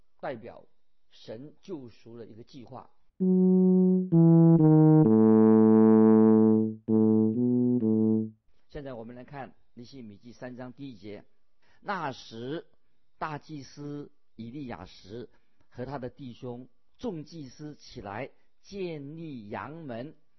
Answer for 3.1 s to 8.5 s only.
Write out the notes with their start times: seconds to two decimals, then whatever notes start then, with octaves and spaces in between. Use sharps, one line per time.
3.21 F#3
4.12 E3
4.59 D#3
5.05 A2
6.89 A2
7.35 B2
7.81 A2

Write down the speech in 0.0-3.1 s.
代表。神救赎的一个计划。